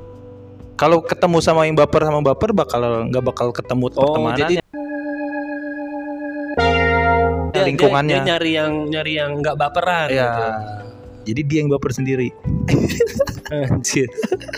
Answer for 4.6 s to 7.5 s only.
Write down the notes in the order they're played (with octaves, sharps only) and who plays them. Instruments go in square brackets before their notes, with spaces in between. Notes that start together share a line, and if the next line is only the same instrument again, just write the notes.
[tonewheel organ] D4 G#5
[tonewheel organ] E2 C4 G#4 [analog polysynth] A#4 F5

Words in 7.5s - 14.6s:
dia, lingkungannya. dia nyari yang nyari yang nggak baperan ya. gitu. Jadi dia yang baper sendiri. Anjir.